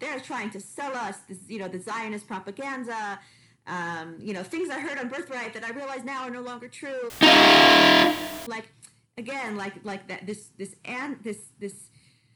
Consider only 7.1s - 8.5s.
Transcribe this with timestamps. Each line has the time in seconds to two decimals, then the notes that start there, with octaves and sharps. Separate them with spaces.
7.23 D#4 F4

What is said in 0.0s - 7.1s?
They're trying to sell us, this, you know, the Zionist propaganda, um, you know, things I heard on birthright that I realize now are no longer true.